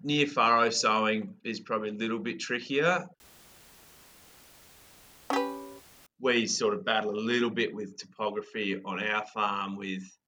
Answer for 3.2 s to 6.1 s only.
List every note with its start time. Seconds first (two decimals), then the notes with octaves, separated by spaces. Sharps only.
5.30 C#4
5.33 G4
5.36 B4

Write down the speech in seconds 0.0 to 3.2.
Near furrow sowing is probably a little bit trickier.